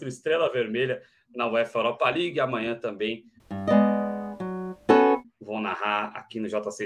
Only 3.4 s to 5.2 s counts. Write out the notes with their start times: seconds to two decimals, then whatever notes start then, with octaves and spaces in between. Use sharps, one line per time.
3.51 G2
3.67 G#3 B3 D5 D#5
4.40 F#3
4.89 B3 C#4 F#4 A4 B4 C#5